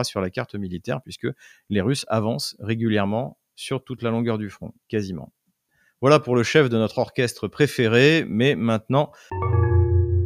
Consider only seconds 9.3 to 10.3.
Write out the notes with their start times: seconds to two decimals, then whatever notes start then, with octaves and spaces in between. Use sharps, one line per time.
9.32 F#2
9.42 A#2
9.53 F2
9.64 F2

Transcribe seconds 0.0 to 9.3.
sur la carte militaire, puisque les Russes avancent régulièrement sur toute la longueur du front, quasiment. Voilà pour le chef de notre orchestre préféré, mais maintenant